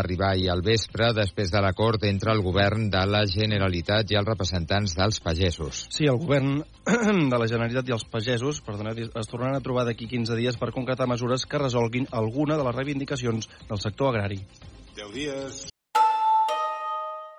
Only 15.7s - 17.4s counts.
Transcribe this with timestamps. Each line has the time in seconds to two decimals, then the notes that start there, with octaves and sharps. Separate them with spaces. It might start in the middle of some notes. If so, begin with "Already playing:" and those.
15.95 A5 E6
16.49 D#5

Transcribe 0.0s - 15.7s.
arribar ahir al vespre després de l'acord entre el govern de la Generalitat i els representants dels pagesos. Sí, el govern de la Generalitat i els pagesos perdona, es tornaran a trobar d'aquí 15 dies per concretar mesures que resolguin alguna de les reivindicacions del sector agrari. 10 dies,